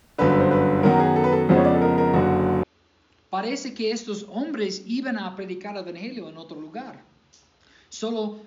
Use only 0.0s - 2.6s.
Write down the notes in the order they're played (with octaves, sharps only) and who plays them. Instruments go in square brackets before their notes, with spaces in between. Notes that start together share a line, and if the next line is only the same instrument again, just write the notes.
[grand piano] G1 F#2 D3 B4
B4
C5
B4
F#2 D#3 F#3 B3 A#4
G#4
A4
B4
A4
F2 C#3 F3 G#3 B3 C5
C#5
D5
A4
A#4
A#4
F#1 F#2 D3 F#4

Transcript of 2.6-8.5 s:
Parece que estos hombres iban a predicar el Evangelio en otro lugar. Solo